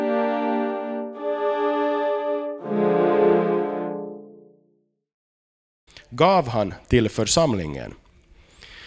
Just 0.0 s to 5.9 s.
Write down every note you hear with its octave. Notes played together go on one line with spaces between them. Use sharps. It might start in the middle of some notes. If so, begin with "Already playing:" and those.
Already playing: A#3 D4 G4
D4 G#4 D5
D3 F3 G#3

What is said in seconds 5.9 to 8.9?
gav han till församlingen,